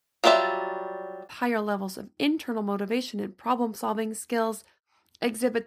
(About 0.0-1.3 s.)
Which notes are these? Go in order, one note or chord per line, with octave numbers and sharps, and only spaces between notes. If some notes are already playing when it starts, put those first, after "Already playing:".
F#3 G3 F4 D5 E5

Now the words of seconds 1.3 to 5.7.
higher levels of internal motivation and problem solving skills, exhibit